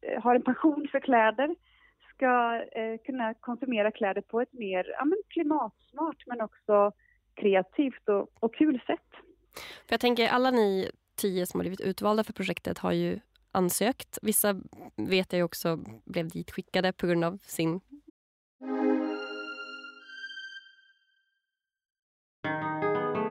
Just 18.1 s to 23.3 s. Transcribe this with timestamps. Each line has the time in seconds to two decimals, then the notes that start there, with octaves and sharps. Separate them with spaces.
18.59 C4 D#4 G#4
19.00 F6
19.98 G6
22.44 D#3
22.62 D#4
22.82 G#4
22.95 B3
23.15 A3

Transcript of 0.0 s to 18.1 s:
har en passion för kläder ska eh, kunna konsumera kläder på ett mer ja, men klimatsmart men också kreativt och, och kul sätt. För jag tänker alla ni tio som har blivit utvalda för projektet har ju ansökt. Vissa vet jag också blev ditskickade på grund av sin